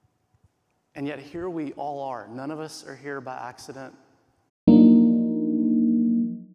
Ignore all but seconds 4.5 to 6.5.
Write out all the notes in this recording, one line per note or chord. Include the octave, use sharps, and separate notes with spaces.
F3 F#3 A#3 D4 D#4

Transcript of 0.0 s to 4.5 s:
And yet, here we all are. None of us are here by accident.